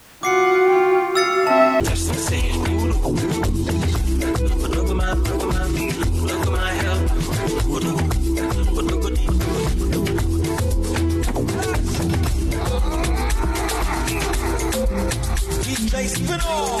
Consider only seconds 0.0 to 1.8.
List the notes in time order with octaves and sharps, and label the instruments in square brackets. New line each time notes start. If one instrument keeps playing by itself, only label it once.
[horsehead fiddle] F4 F#5 [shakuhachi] F#4 [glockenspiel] D6 C7 C#7
[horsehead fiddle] F4 G5
[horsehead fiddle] F5 [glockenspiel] E6 A6 C#7
[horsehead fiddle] C4 E5 [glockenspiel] A5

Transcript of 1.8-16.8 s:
test and see? Look at my, look at my, look at my help. DJ Spinall,